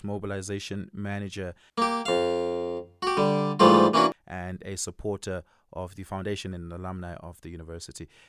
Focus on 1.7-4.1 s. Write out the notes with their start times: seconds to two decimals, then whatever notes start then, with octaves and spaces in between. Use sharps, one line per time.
1.78 A#3 G4
2.06 F2 F5
3.02 F#4 G4
3.17 D3 G3
3.60 G#2 E3 F3 G3 A3 F4
3.94 E3 A#3 C#4 D4 F#4